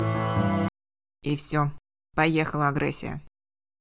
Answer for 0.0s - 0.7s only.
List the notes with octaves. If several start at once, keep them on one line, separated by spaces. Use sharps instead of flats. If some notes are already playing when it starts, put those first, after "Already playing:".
Already playing: A2 E3
A2
G2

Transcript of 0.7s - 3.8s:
И все. Поехала агрессия.